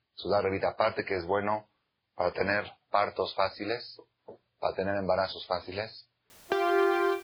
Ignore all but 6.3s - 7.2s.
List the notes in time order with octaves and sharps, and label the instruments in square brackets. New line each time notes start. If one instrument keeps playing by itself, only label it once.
[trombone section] F4 [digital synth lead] G4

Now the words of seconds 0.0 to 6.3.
sudar revita, aparte que es bueno para tener partos fáciles, para tener embarazos fáciles,